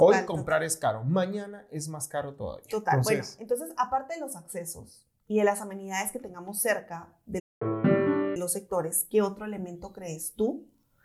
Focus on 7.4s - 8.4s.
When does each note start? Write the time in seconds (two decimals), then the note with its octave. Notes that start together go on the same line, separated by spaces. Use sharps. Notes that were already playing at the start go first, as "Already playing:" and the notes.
7.61 A2
7.84 G3
8.06 D4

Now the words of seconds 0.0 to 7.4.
Hoy total. comprar es caro, mañana es más caro todavía. Total. Entonces, bueno, entonces, aparte de los accesos y de las amenidades que tengamos cerca de